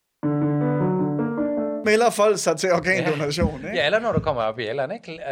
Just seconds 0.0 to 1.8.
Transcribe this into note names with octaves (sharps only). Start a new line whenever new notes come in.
D3
D3
B3
F#3
D3
A#3
D4
A3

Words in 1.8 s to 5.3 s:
melder folk sig til organdonation. Ikke? Ja, eller når du kommer op i alderen, ikke?